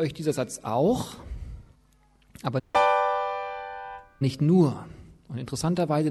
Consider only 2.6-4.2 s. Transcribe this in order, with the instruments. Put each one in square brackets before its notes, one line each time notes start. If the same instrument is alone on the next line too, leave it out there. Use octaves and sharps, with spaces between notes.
[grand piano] B4 D5 G5 A5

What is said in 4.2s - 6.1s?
nicht nur und interessanterweise